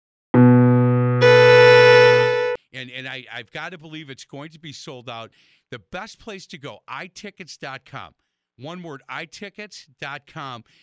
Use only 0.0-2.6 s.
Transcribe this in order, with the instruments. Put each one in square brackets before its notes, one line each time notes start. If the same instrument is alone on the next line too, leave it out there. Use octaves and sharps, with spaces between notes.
[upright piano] B2
[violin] A4 B4